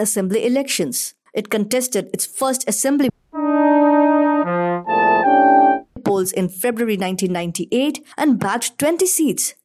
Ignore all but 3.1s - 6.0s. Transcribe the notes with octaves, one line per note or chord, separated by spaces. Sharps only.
D4 D#4
F3
C2 A#2 F3 A3 G#4 A5
A2 C#4 D4 G4 G5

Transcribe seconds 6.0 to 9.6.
polls in February 1998 and bagged 20 seats,